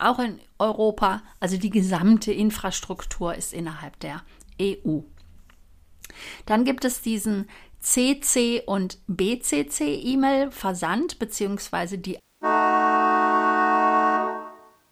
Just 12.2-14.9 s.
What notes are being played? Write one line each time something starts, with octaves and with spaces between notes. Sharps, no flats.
A3 D#4 F#4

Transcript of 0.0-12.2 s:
auch in Europa, also die gesamte Infrastruktur ist innerhalb der EU. Dann gibt es diesen CC und BCC E-Mail Versand beziehungsweise die